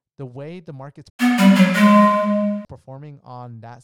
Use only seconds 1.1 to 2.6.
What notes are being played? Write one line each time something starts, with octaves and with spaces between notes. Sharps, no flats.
B3
G3
F#3
G#3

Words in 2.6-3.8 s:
performing on that